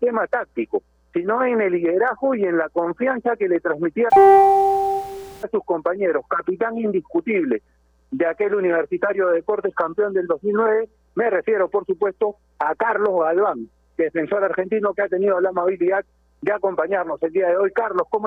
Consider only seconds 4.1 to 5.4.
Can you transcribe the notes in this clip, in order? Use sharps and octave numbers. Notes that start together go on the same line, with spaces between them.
G4 G5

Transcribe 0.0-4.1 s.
tema táctico, sino en el liderazgo y en la confianza que le transmitía